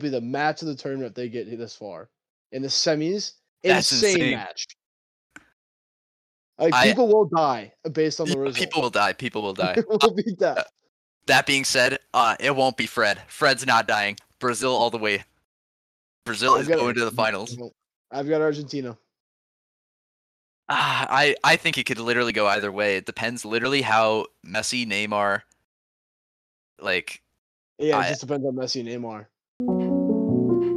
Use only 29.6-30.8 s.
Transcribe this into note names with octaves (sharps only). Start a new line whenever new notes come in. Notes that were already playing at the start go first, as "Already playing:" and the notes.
Already playing: B3
F#3
C#4
A3
B2
F4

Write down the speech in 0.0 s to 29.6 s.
be the match of the tournament if they get this far in the semis. That's insane, insane. match. Like I- people will die based on the Yeah, result. People will die. People will die. will be death. That being said, uh, it won't be Fred. Fred's not dying. Brazil all the way. Brazil I've is got- going to the finals. I've got Argentina. Ah, I I think it could literally go either way. It depends literally how Messi, Neymar, like Yeah, it I- just depends on Messi and Neymar.